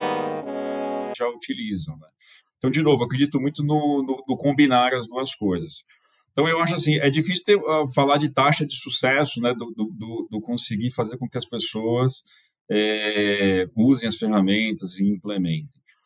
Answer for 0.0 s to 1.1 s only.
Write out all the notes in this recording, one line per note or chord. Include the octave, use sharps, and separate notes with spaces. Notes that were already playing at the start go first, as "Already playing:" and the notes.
Already playing: G#2 D#3 G3 A#3 B3
B2 G#3 C#4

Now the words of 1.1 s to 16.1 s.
já utilizam. Né? Então, de novo, acredito muito no, no, no, combinar as duas coisas. Então, eu acho assim, é difícil ter, uh, falar de taxa de sucesso, né, do, do, do, conseguir fazer com que as pessoas é, usem as ferramentas e implementem.